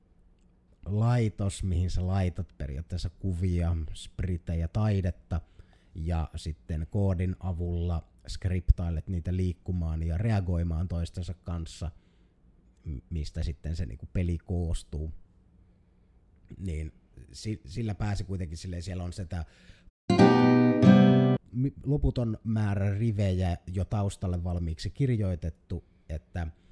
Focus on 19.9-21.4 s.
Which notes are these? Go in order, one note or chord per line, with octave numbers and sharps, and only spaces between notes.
F4
B2 B3 D#4 G4
C3 G3 B3